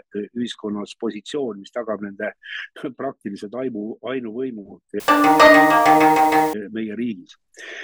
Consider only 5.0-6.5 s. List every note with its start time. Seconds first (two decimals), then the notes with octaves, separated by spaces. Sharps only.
5.08 D4
5.24 D#3
5.40 D4 D#5
5.54 D#3
5.70 A#3
5.86 D#3
6.00 D#3
6.16 D#3
6.32 D#3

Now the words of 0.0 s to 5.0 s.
äh, ühiskonnas positsioon, mis tagab nende praktiliselt aimu, ainuvõimu